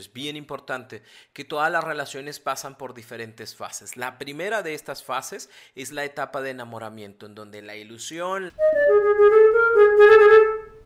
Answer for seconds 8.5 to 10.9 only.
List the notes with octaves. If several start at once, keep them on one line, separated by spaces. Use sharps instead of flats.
D#5
D5
G#4
G#4
G#4
A4
A#4
G#4
G#4
A4
G#4
A4